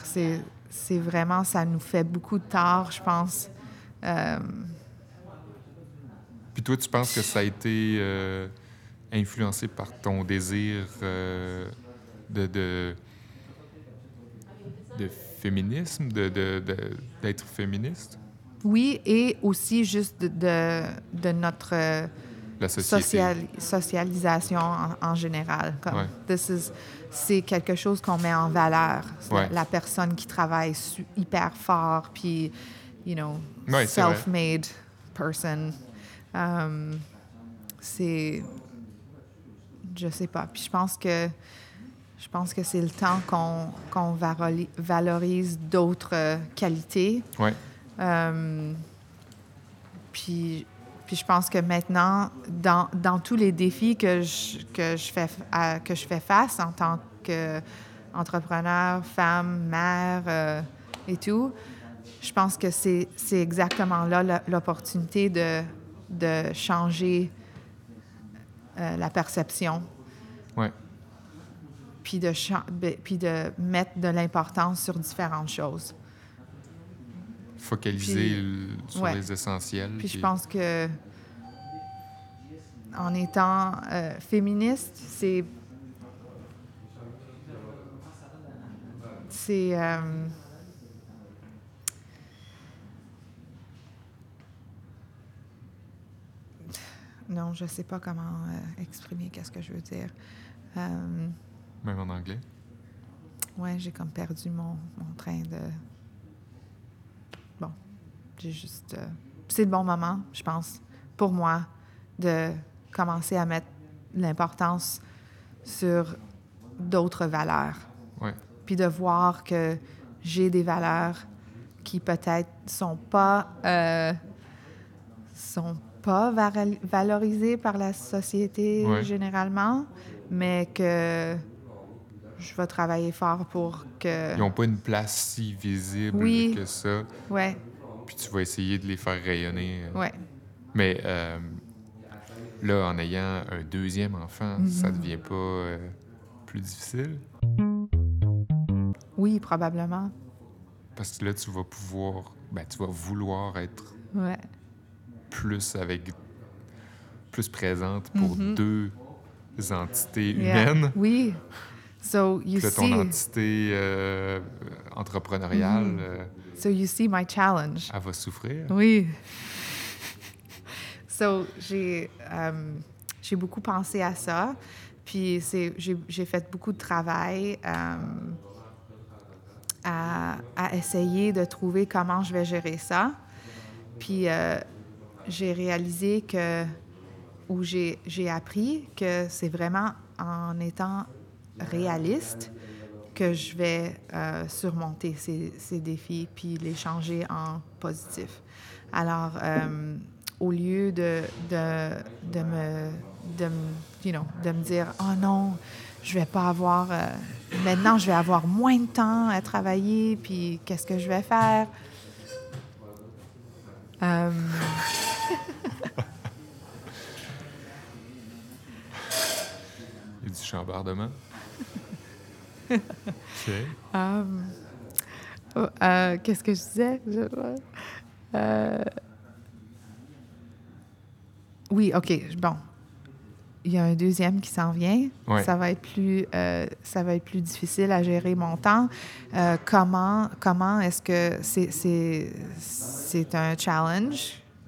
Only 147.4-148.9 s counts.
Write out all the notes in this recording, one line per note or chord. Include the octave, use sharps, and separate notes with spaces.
A#2
G#3
E2
G#2
D#3
G2